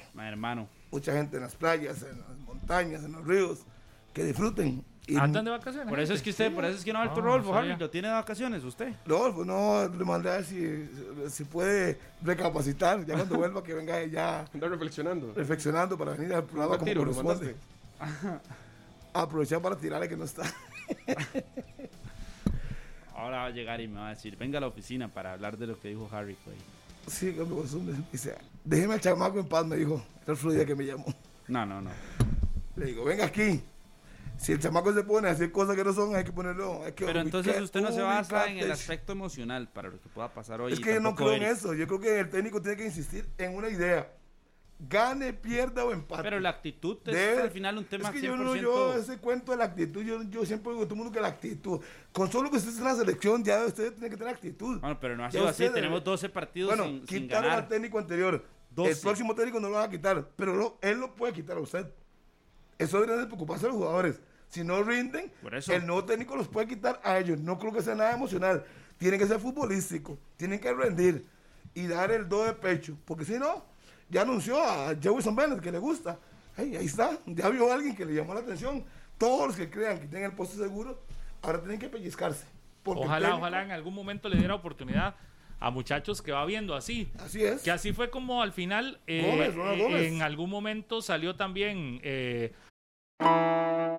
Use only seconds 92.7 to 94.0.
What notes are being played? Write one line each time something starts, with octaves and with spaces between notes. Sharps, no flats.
E3 D#4 E5 B5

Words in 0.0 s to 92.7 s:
Mi hermano. Mucha gente en las playas, en las montañas, en los ríos. Que disfruten. ¿Andan de vacaciones? Por eso es que usted, por eso es que no va al Rodolfo, ¿Lo tiene de vacaciones usted? Rodolfo, no, le mandé a ver si, si puede recapacitar. Ya cuando vuelva, que venga ya. Anda reflexionando. Reflexionando para venir al programa como corresponde. Aprovechar para tirarle que no está. ahora va a llegar y me va a decir, venga a la oficina para hablar de lo que dijo Harry Clay. Sí, dice, déjeme al chamaco en paz, me dijo. El día que me llamó. No, no, no. Le digo, venga aquí. Si el chamaco se pone a hacer cosas que no son, hay que ponerlo. Pero entonces usted no se basa en el aspecto emocional para lo que pueda pasar hoy. Es que yo no creo en eso. Yo creo que el técnico tiene que insistir en una idea. Gane, pierda o empate. Pero la actitud es al final un tema Es que yo no, yo ese cuento de la actitud, yo, yo siempre digo a todo el mundo que la actitud. Con solo que usted esté en la selección, ya usted tiene que tener actitud. Bueno, pero no ha sido así. Tenemos 12 partidos bueno, sin, quitaron al técnico anterior. El próximo técnico no lo va a quitar, pero él lo puede quitar a usted. Eso debería de preocuparse a los jugadores. Si no rinden, el nuevo técnico los puede quitar a ellos. No creo que sea nada emocional. Tiene que ser futbolístico. Tienen que rendir y dar el do de pecho. Porque si no, ya anunció a Jefferson Bennett que le gusta. ahí está. Ya vio a alguien que le llamó la atención. Todos los que crean que tienen el puesto seguro, ahora tienen que pellizcarse. Ojalá, ojalá en algún momento le diera oportunidad a muchachos que va viendo así. Así es. Que así fue como al final, eh, eh, en algún momento salió también eh,